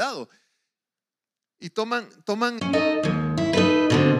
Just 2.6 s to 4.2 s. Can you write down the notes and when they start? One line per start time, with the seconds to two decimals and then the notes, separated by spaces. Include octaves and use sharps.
2.61 C#4
2.73 D#4 A4 D#5
3.03 D#2 G#2
3.37 E4
3.53 D#4 A4 B4
3.90 B2 D3 C4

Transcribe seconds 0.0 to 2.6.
dado. Y toman, toman